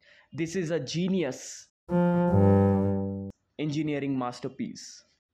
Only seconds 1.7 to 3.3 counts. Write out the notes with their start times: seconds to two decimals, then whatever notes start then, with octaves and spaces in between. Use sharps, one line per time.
1.90 F3
2.31 G2